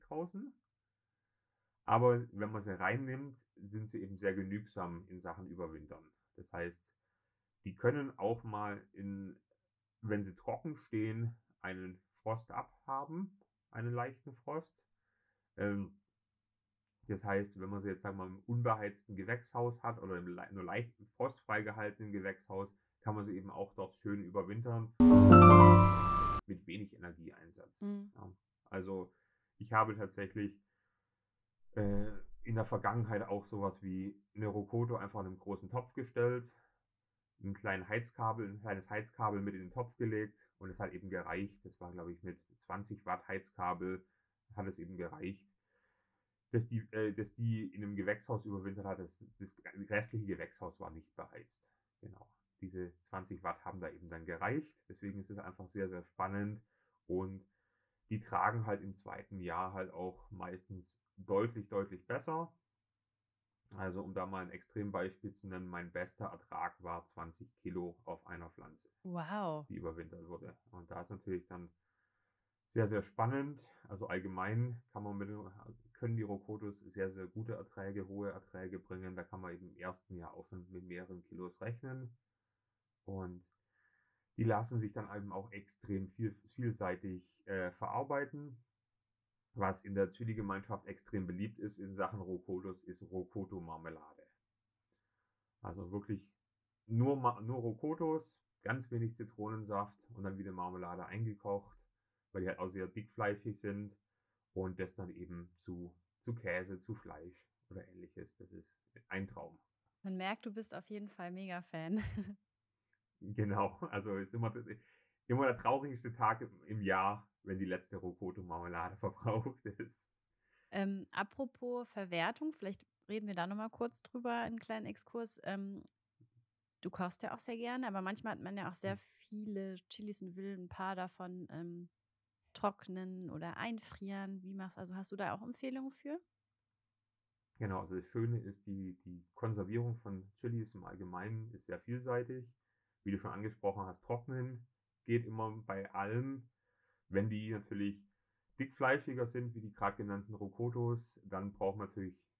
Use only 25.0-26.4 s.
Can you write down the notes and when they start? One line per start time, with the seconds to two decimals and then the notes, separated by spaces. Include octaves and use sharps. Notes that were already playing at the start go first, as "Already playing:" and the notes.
Already playing: E2
25.10 G2
25.30 F3 E6
25.42 D6
25.49 G2 C6
25.60 B5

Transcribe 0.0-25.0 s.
draußen. Aber wenn man sie reinnimmt, sind sie eben sehr genügsam in Sachen Überwintern. Das heißt, die können auch mal in, wenn sie trocken stehen, einen Frost abhaben, einen leichten Frost. Ähm, das heißt, wenn man sie jetzt sagen wir mal im unbeheizten Gewächshaus hat oder im nur leicht frostfrei gehaltenen Gewächshaus, kann man sie eben auch dort schön überwintern